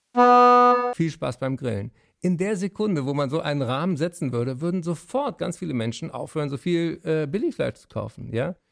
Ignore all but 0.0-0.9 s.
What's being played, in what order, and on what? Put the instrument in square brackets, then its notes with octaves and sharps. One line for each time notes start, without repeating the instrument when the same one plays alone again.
[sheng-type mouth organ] B3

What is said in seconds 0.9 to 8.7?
Viel Spaß beim Grillen. In der Sekunde, wo man so einen Rahmen setzen würde, würden sofort ganz viele Menschen aufhören, so viel äh, Billigfleisch zu kaufen, ja?